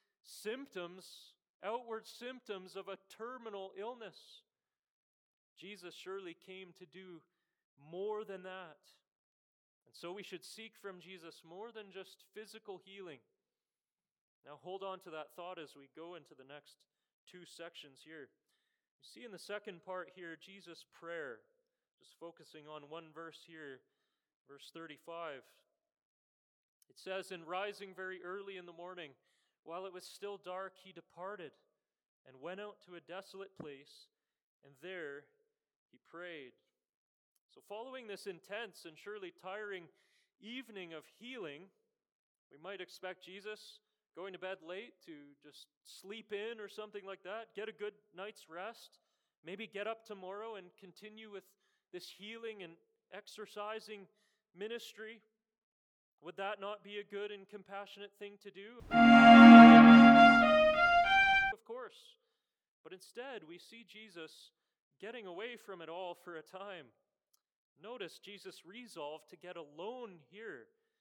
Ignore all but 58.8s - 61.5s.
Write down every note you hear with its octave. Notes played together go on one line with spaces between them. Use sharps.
D#3 A#3 C#4 F5
F5
F5
D#5
F5
G5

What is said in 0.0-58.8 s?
symptoms, outward symptoms of a terminal illness. Jesus surely came to do more than that. And so we should seek from Jesus more than just physical healing. Now, hold on to that thought as we go into the next two sections here. You see in the second part here, Jesus' prayer, just focusing on one verse here, verse 35. It says, In rising very early in the morning, while it was still dark, he departed and went out to a desolate place, and there he prayed. So, following this intense and surely tiring evening of healing, we might expect Jesus going to bed late to just sleep in or something like that, get a good night's rest, maybe get up tomorrow and continue with this healing and exercising ministry. Would that not be a good and compassionate thing to do?